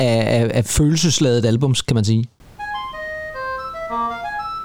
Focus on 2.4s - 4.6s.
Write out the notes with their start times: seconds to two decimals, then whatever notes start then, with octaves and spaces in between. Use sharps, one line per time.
2.59 G#5
2.74 C6
2.93 D#5
3.34 C5
3.58 E6
3.74 E5
3.89 A#3
4.10 F5
4.24 G#5
4.39 E6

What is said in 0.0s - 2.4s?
af, af, af følelsesladet albums, kan man sige.